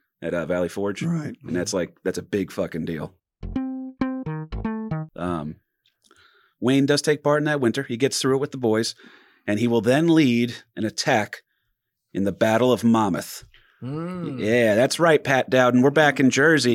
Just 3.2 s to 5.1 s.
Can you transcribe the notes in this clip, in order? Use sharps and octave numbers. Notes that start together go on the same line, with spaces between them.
F1
C4
C4
D#3
G#1
A3
D#3